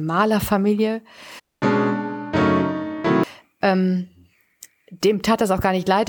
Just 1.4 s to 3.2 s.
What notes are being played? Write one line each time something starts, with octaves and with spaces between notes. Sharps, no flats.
B2 G#3 C#4 D4
F#2 C#3 F#3 A3 C#4 D#4
C3 D#3 F#3 A3 E4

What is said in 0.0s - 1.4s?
Malerfamilie,